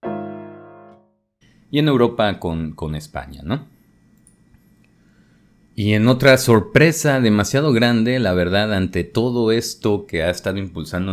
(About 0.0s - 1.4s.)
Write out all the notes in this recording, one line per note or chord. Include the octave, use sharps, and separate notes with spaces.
G#2 D#3 F4 C#5 E5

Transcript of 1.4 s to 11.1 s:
y en Europa con, con España, ¿no? Y en otra sorpresa demasiado grande, la verdad, ante todo esto que ha estado impulsando